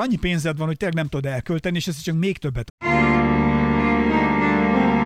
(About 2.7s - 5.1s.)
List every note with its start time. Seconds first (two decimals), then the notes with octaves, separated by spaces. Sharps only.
2.83 D2 D3 G3 A#3 F4
3.77 F4
4.09 D#4
4.40 D4
4.73 C4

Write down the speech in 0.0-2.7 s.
annyi pénzed van, hogy tényleg nem tudod elkölteni, és ezt csak még többet